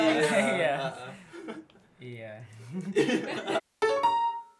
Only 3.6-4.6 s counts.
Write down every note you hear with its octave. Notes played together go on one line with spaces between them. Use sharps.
A4
C#5
C#6
A#5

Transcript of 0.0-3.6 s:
guys. Iya. Ah, ah. Iya.